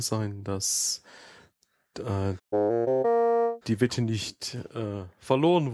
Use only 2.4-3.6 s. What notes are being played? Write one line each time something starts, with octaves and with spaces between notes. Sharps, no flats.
G#2
A#2
C3
A#3